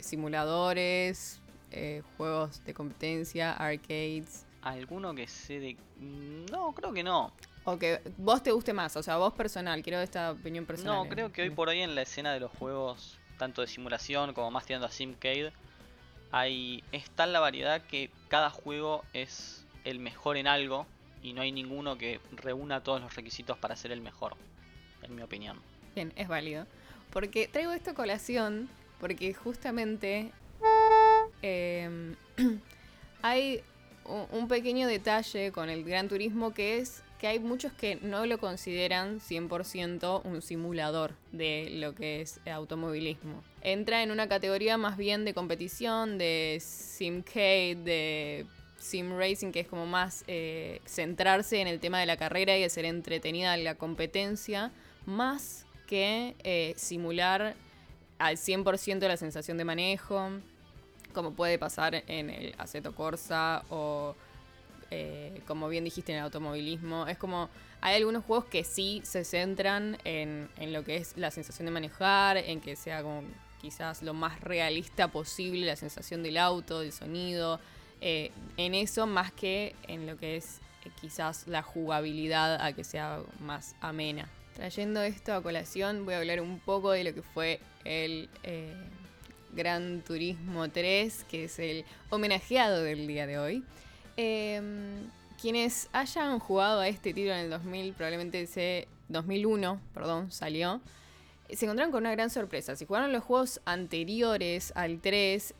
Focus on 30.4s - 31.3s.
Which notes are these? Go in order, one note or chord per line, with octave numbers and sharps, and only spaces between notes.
A4
A4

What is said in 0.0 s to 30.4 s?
simuladores, eh, juegos de competencia, arcades? ¿Alguno que sé de.? No, creo que no. O que vos te guste más, o sea, vos personal, quiero esta opinión personal. No, eh. creo que hoy por hoy en la escena de los juegos, tanto de simulación como más tirando a Simcade, hay es tal la variedad que cada juego es el mejor en algo y no hay ninguno que reúna todos los requisitos para ser el mejor, en mi opinión. Bien, es válido. Porque traigo esto a colación porque justamente